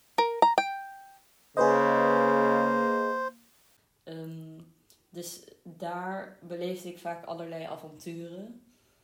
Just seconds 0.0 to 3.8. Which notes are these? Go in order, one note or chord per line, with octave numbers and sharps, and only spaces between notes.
A#4
A#5
G5
C#3 A#3 G#4 B4 C5 D#5